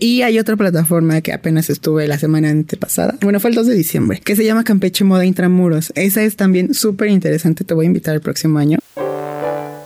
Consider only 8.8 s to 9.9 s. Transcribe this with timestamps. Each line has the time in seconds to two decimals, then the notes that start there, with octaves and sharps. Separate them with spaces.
8.97 D3 G4 C5 C#5
9.42 B4 D5 G#5